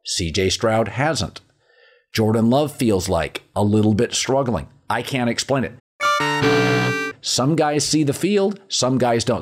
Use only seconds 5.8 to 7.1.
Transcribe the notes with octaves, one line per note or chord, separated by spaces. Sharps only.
D5 D6 F6 C#7
D3 A#5
B1 C#4 D4 G4 A4